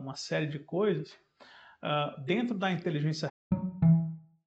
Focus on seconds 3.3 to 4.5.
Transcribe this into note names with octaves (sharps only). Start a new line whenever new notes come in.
F#3
E3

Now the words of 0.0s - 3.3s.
uma série de coisas. Ah, dentro da inteligência